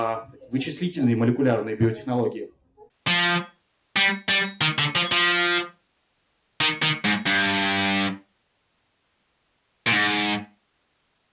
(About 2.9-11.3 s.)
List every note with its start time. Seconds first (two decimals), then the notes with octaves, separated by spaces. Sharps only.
3.07 F3
3.96 G3
4.29 G3
4.61 D#3
4.79 D3
4.96 F3
5.12 F3
6.61 D#3
6.82 D#3
7.05 G#2
7.27 G2
9.87 A#2
9.92 G#2